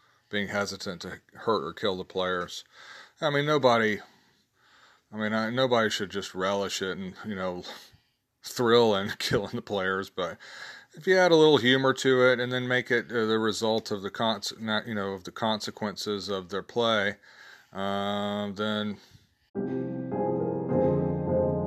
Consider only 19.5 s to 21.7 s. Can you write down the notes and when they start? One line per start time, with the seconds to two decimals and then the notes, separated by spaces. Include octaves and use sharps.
19.55 C2 C3 F3 G4
20.11 C2 C3 F3 G#4
20.40 G4 A#4
20.68 F2 D3 F3 G#3 C4 G#4 C5
21.26 F2 D3 F3 G#3 C4